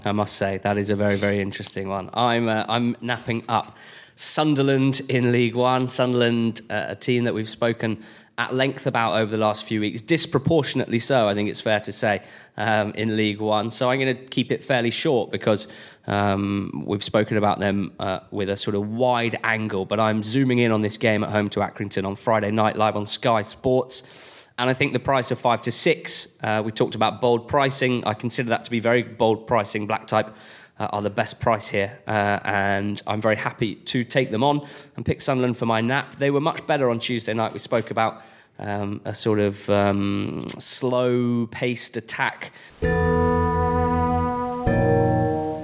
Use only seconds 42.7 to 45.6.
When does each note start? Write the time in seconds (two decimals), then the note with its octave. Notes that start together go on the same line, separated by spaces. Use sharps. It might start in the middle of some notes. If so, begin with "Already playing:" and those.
42.82 F1 E2 B3 A4 B4 A6
44.67 F#1 A#2 D#3 F3 A#4 C#5 A6